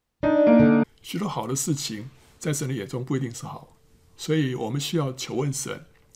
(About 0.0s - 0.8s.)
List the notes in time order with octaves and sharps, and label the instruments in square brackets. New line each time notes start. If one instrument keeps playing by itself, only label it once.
[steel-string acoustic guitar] D4 [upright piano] D#4
[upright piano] A#3
[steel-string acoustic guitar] D3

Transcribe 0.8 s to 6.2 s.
许多好的事情，在神的眼中不一定是好，所以我们需要求问神。